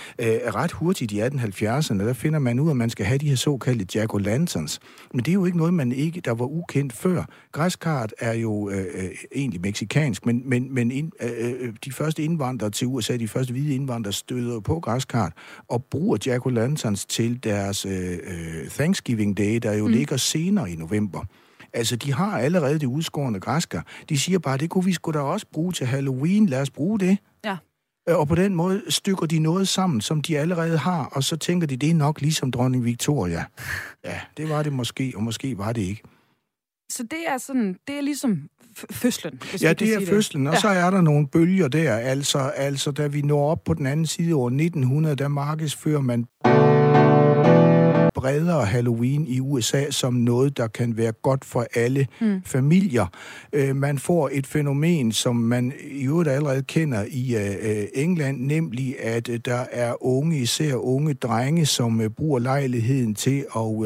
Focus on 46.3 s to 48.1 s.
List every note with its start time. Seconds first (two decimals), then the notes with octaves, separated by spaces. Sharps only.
46.44 B2 D3 A3 D4 F#4
46.94 B2 A3 D4 F#4
47.34 D3
47.43 B2 E3 A3 D4 F#4
47.93 B2 E3 A3 D4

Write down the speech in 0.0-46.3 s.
Øh, ret hurtigt i 1870'erne, der finder man ud af, at man skal have de her såkaldte jack-o'-lanterns. Men det er jo ikke noget, man ikke, der var ukendt før. Græskart er jo øh, øh, egentlig meksikansk, men, men, men ind, øh, øh de første indvandrere til USA, de første hvide indvandrere, støder på græskart og bruger jack-o'-lanterns til deres øh, øh, Thanksgiving Day, der jo mm. ligger senere i november. Altså, de har allerede det udskårende græsker. De siger bare, det kunne vi sgu da også bruge til Halloween. Lad os bruge det. Ja. Øh, og på den måde stykker de noget sammen, som de allerede har, og så tænker de, det er nok ligesom dronning Victoria. Ja, det var det måske, og måske var det ikke. Så det er sådan, det er ligesom fødslen. Ja, det er fødslen, det. og ja. så er der nogle bølger der. Altså, altså, da vi når op på den anden side år 1900, der markedsfører man